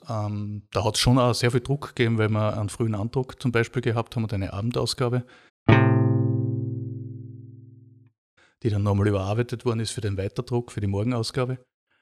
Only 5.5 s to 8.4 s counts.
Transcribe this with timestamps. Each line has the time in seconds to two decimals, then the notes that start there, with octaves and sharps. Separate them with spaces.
5.69 A2 C3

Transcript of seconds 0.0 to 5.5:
Ähm, da hat es schon auch sehr viel Druck gegeben, weil wir einen frühen Andruck zum Beispiel gehabt haben und eine Abendausgabe,